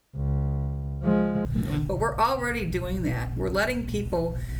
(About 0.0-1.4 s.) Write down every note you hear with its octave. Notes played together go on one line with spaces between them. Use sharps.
C#2
F3 G#3